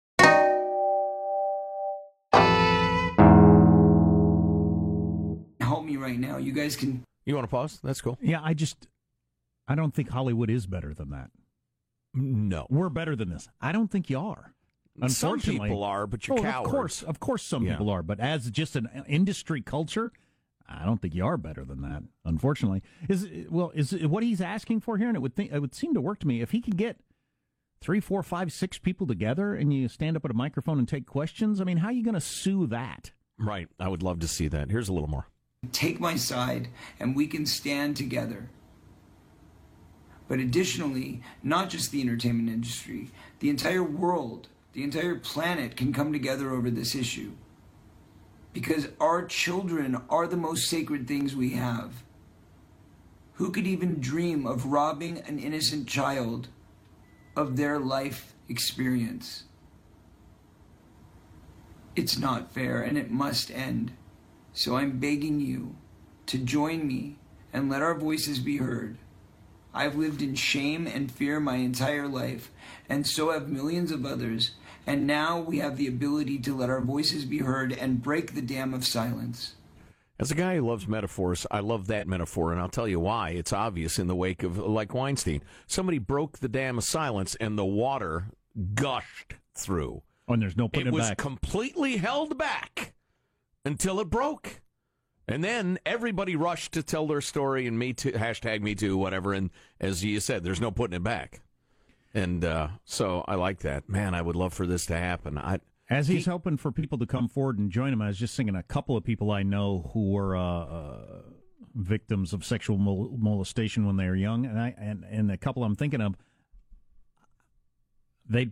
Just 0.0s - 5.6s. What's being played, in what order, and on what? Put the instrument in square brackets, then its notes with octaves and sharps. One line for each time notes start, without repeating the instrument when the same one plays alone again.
[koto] D#4 F#4 [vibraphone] D5 G5
[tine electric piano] A1 F2 [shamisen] G3 F4 G4 [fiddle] A4 [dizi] B4
[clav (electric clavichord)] E2 G#2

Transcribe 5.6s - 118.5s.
help me right now. You guys can You want to pause? That's cool. Yeah, I just I don't think Hollywood is better than that. No. We're better than this. I don't think you are. Some Unfortunately, people are, but you're oh, cowards. Of course, of course, some Yeah. people are. But as just an industry culture, I don't think you are better than that. Unfortunately, is well, is what he's asking for here, and it would think it would seem to work to me if he could get three, four, five, six people together and you stand up at a microphone and take questions. I mean, how are you going to sue that? Right. I would love to see that. Here's a little more. take my side and we can stand together. But additionally, not just the entertainment industry, the entire world, the entire planet can come together over this issue. Because our children are the most sacred things we have. Who could even dream of robbing an innocent child of their life experience? It's not fair and it must end. So I'm begging you to join me and let our voices be heard. I've lived in shame and fear my entire life, and so have millions of others, and now we have the ability to let our voices be heard and break the dam of silence. As a guy who loves metaphors, I love that metaphor, and I'll tell you why. It's obvious in the wake of, like Weinstein. Somebody broke the dam of silence, and the water gushed through. Oh, and there's no putting It it, was back. completely held back until it broke. And then everybody rushed to tell their story and me too, hashtag me too, whatever. And as you said, there's no putting it back. And uh, so I like that. Man, I would love for this to happen. I, As he's hoping for people to come forward and join him, I was just thinking a couple of people I know who were uh, uh, victims of sexual mol- molestation when they were young, and I and, and a couple I'm thinking of, they'd